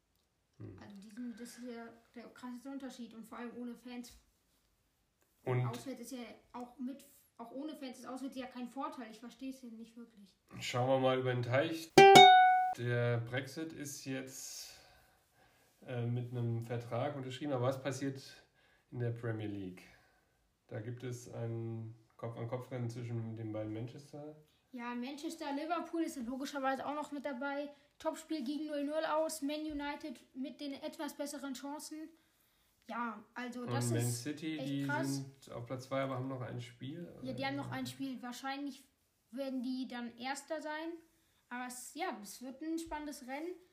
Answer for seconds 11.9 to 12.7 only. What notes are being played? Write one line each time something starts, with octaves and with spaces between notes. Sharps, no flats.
G4
F#5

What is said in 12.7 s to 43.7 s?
Der Brexit ist jetzt äh, mit einem Vertrag unterschrieben. Aber was passiert in der Premier League? Da gibt es ein Kopf-an-Kopf-Rennen zwischen den beiden Manchester. Ja, Manchester, Liverpool ist logischerweise auch noch mit dabei. Topspiel gegen 0-0 aus. Man United mit den etwas besseren Chancen. Ja, also das Und Man ist City, echt die krass. sind auf Platz 2, aber haben noch ein Spiel. Ja, die haben noch ein Spiel. Wahrscheinlich werden die dann Erster sein. Aber es, ja, es wird ein spannendes Rennen.